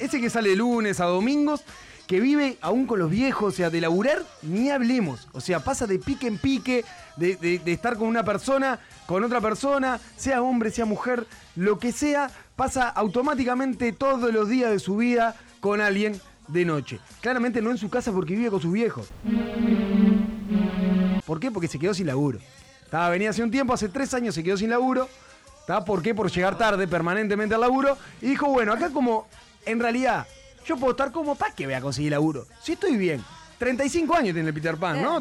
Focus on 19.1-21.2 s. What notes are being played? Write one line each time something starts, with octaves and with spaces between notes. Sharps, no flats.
G#3 A#3
G3 A3
F#3 G#3
F#3 G#3